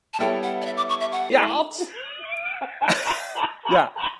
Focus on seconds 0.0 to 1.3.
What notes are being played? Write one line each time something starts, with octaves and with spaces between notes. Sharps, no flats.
A5
G3 B3 E4 A4 C#5 G5
F#5
D5
E5
D6
C#6
E5
F#5